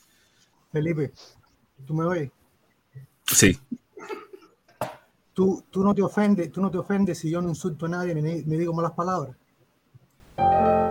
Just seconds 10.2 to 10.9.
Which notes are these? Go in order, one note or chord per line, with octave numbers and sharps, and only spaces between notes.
F1 G5
D#5
A3
D#5